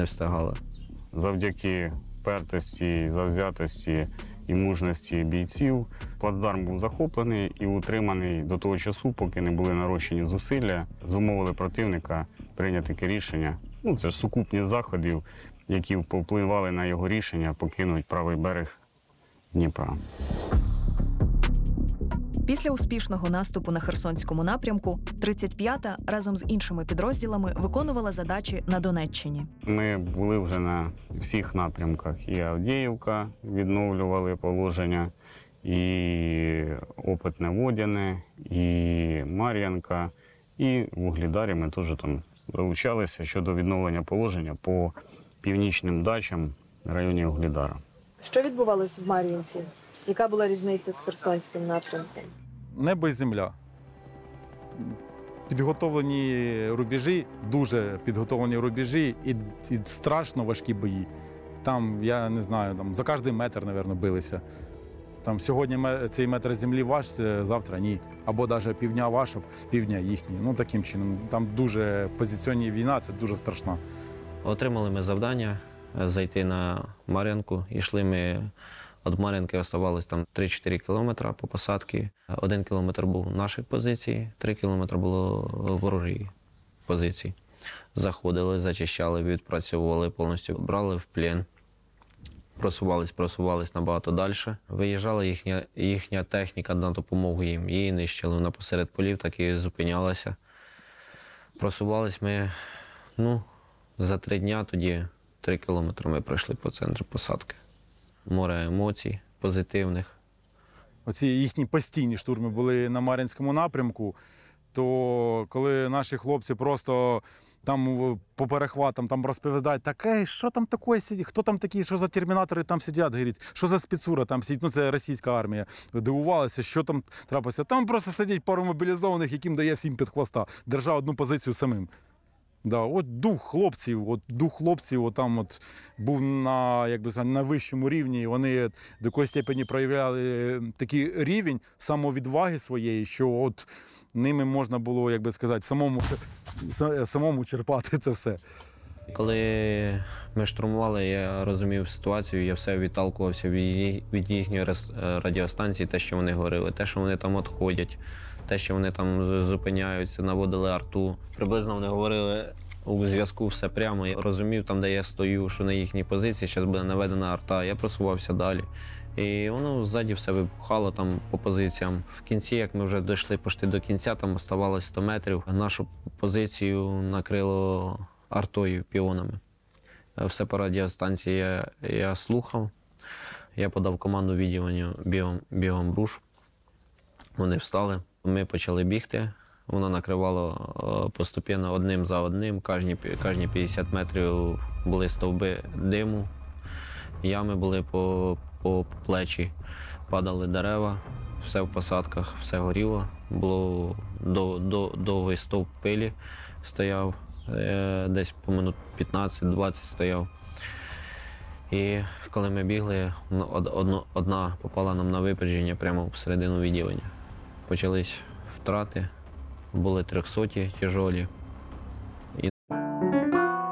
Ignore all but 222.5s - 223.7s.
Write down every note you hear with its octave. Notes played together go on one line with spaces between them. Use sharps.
D2 D3 F3 A3
F#3
C#4
D4
F3 B3 F4 F#4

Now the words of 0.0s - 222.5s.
встигали. Завдяки пертості, завзятості і мужності бійців плацдарм був захоплений і утриманий до того часу, поки не були нарощені зусилля, зумовили противника прийняти таке рішення. Ну, це ж сукупність заходів, які повпливали на його рішення покинути правий берег Дніпра. Після успішного наступу на Херсонському напрямку 35-та разом з іншими підрозділами виконувала задачі на Донеччині. Ми були вже на всіх напрямках. І Авдіївка відновлювали положення, і Опитне Водяне, і Мар'янка, і в Углідарі ми теж там долучалися щодо відновлення положення по північним дачам в районі Углідара. Що відбувалось в Мар'їнці? Яка була різниця з Херсонським напрямком? Небо і земля. Підготовлені рубежі, дуже підготовлені рубежі і, і страшно важкі бої. Там, я не знаю, там за кожний метр, мабуть, билися. Там сьогодні цей метр землі ваш, е, завтра ні. Або навіть півдня ваша, півдня їхній. Ну таким чином. Там дуже позиціонні війна, це дуже страшно. Отримали ми завдання е, зайти на Мар'янку. Ішли ми від Мар'янки оставалось там 3-4 кілометри по посадці. Один кілометр був наших позицій, 3 кілометри було ворожої позицій. Заходили, зачищали, відпрацьовували повністю, брали в плен. Просувались, просувались набагато далі. Виїжджала їхня, їхня техніка на допомогу їм. Її нищили вона посеред полів, так і зупинялася. Просувались ми ну, за три дня тоді три кілометри ми пройшли по центру посадки. Море емоцій позитивних. Оці їхні постійні штурми були на Мар'їнському напрямку, то коли наші хлопці просто там по перехватам там розповідають, таке, що там таке сидить, хто там такі, що за термінатори там сидять, говорять, що за спецура там сидить, ну це російська армія. Дивувалися, що там трапилося. Там просто сидять пару мобілізованих, яким дає всім під хвоста, держав одну позицію самим. Да, от дух хлопців, от дух хлопців, там от був на, як би сказати, на вищому рівні. і Вони до якоїсь степені проявляли такий рівень самовідваги своєї, що от ними можна було, як би сказати, самому, самому черпати це все. Коли ми штурмували, я розумів ситуацію, я все відталкувався від, їхньої е, радіостанції, те, що вони говорили, те, що вони там відходять, те, що вони там зупиняються, наводили арту. Приблизно вони говорили у зв'язку все прямо. Я розумів, там, де я стою, що на їхній позиції зараз буде наведена арта. Я просувався далі. І воно ззаді все випухало там по позиціям. В кінці, як ми вже дійшли почти до кінця, там оставалось 100 метрів. Нашу позицію накрило артою піонами. Все по радіостанції я, я слухав. Я подав команду відділення бігом, бігом руш. Вони встали. Ми почали бігти. Воно накривало е, одним за одним. Кожні, кожні 50 метрів були стовби диму, ями були по, по плечі, падали дерева, все в посадках, все горіло. Було до, до, довгий стовп пилі стояв, е, десь по минут 15-20 стояв. І коли ми бігли, ну, одна попала нам на випередження прямо всередину відділення. Почались втрати, були трьохсоті тяжолі. І